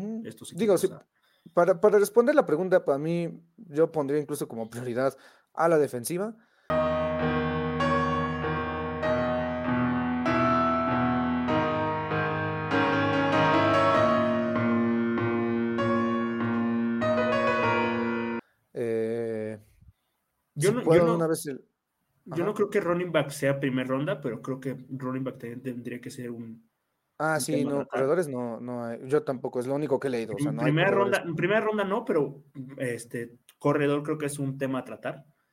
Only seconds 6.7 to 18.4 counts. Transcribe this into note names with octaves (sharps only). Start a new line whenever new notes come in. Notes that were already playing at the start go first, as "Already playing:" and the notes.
Already playing: E2 D#3 D#5
E2 D#3
E2 D#3 C#5
E2 D#3
E2 B2 D#5
E2 B2
E2 B2 E4
E2 B2
G#2 D#3 D#4
G#2 D#3
G#2 D#3 C#4
C#4
C#4
G#2 D#3 D#4
E4
C#5
A#2 D#5
A#2
A#2
A#2 C#5
A#2
A#2 D#5
B4
C#5
B4
A#2 A#4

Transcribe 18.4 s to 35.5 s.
Eh, yo, no, yo, no, creo que running back sea primer ronda, pero creo que running back tendría que ser un. Ah, sí, no, corredores no, no hay. Yo tampoco, es lo único que he leído. en, primera ronda, primera ronda no, pero este corredor creo que es un tema a tratar